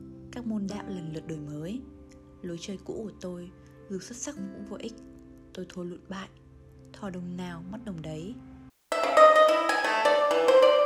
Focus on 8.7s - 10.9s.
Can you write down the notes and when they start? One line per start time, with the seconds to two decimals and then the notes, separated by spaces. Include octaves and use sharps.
8.92 E5
9.03 C#3
9.17 D#5
9.36 D#5
9.48 E4
9.69 G#5
9.84 A3
10.05 D5
10.31 E3
10.48 C5
10.62 D5